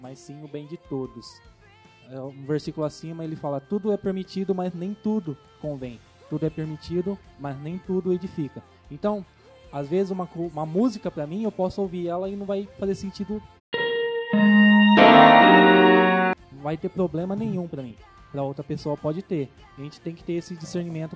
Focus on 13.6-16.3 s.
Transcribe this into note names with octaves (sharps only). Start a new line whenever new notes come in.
A#4
G#3 A#5
D#3 A3 A#3 C4 D4 E4 D#5 A5
F#3 D#4 G4 A#4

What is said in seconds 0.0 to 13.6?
mas sim o bem de todos. É, Um versículo acima ele fala: Tudo é permitido, mas nem tudo convém. Tudo é permitido, mas nem tudo edifica. Então, às vezes uma, uma música pra mim, eu posso ouvir ela e não vai fazer sentido,